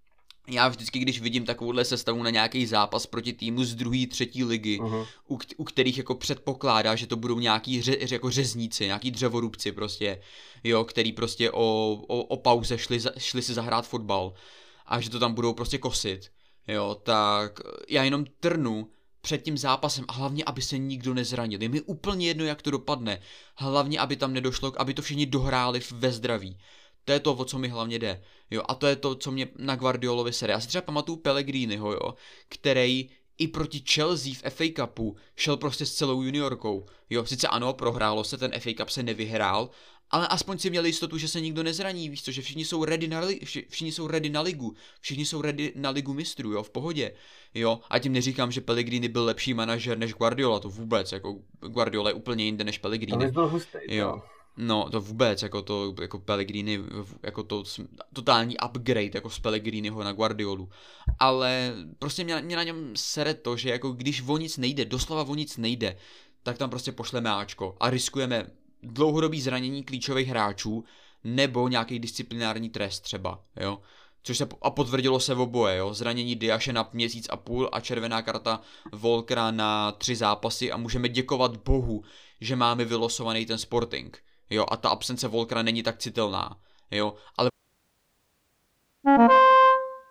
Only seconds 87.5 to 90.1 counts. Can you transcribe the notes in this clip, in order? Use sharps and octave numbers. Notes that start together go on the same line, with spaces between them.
C#4
A#3
C5